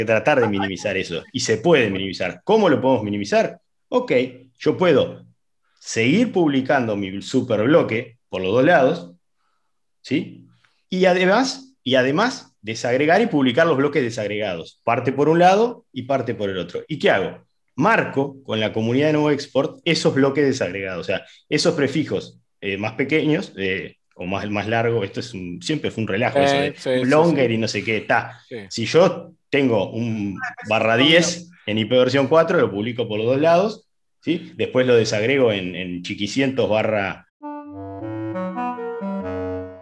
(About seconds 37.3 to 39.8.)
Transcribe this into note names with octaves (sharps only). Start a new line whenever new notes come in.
D4
G2
A2
F#3
B3
A#4
G3
F#2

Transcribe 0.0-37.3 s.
que tratar de minimizar eso. Y se puede minimizar. ¿Cómo lo podemos minimizar? Ok, yo puedo seguir publicando mi superbloque por los dos lados, ¿sí? Y además, y además desagregar y publicar los bloques desagregados, parte por un lado y parte por el otro. ¿Y qué hago? Marco con la comunidad de nuevo export esos bloques desagregados, o sea, esos prefijos eh, más pequeños eh, o más, más largo, esto es un, siempre fue un relajo, Eh, eso de sí, longer sí. y no sé qué, está. Si yo tengo un barra 10 en IP versión 4, lo publico por los dos lados, ¿sí? después lo desagrego en, en chiquicientos barra